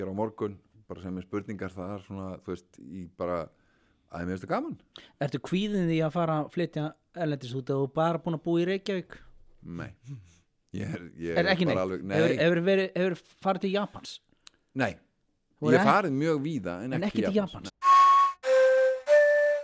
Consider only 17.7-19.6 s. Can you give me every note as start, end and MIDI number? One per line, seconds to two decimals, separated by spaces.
17.84 18.24 85
18.45 18.89 72
19.08 19.52 74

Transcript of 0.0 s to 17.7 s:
gera á morgun bara sem er spurningar það er svona þú veist, í bara að mér finnst það gaman. Ertu kvíðin því að fara að flytja erlendis út? Og bara búin að búa í Reykjavík? Nei, ég er, ég Er ekki neitt, bara alveg, hefur, nei, hefur, verið, hefur farið til Japans? Nei. Þú ég er farið mjög víða en En ekki, ekki til Japans?